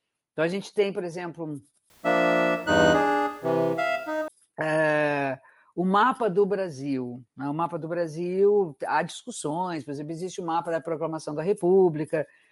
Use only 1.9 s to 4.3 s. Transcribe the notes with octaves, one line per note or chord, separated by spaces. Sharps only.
F3 A#3 D4 E5
E2 G2 D#4 F#6
D4 G#4
C3 E3
E5 F5
D#4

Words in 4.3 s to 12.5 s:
é, o mapa do Brasil. Né? O mapa do Brasil, há discussões, por exemplo, existe o mapa da proclamação da República,